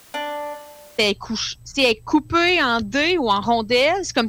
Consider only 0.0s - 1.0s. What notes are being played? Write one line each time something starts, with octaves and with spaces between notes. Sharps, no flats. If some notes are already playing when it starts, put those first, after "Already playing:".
D4